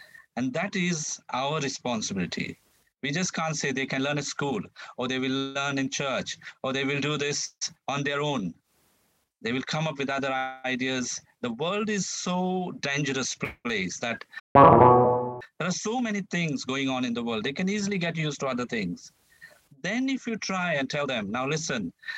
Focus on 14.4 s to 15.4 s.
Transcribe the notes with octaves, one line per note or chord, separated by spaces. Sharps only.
C#3
E3
A#2
B2